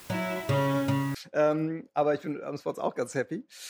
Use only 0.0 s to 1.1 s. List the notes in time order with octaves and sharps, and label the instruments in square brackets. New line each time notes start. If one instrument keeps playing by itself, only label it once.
[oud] F#3 [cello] E4
[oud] C#3 [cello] C#4
[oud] C#3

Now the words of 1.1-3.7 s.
Ähm, aber ich bin am Sports auch ganz happy.